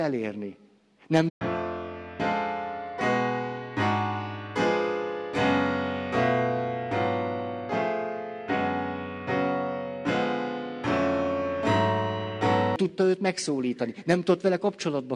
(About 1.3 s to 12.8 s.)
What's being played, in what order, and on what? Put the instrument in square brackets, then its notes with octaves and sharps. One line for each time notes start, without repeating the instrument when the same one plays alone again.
[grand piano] F2 F3 A3 D4
F3 G#3 D4 F4 A4
B2 G#3 B3 F#4 B4
G#2 G#3 D4 F#4
F3 G#3 D4 G#4 B4
F#2 C#3 G#3 B3 D4
B2 A3 F4 B4
G#2 F#3 B3 D4 F4
F3 A3 F4 G#4
F#2 D3 G#3 B3 F#4
C#3 F#3 B3 F#4
D3 F3 G#3 B3
F2 D3 F#3 A3 C#4
G#2 F#3 A3
G#2 F#3 B3 F#4 A4